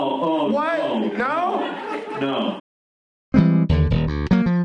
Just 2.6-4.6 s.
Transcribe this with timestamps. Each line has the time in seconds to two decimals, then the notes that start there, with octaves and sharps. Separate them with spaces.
3.34 E3 G3 G#3 C4
3.69 D#2 D3
3.90 D#1
4.07 D2
4.31 F#3 A#3
4.46 F3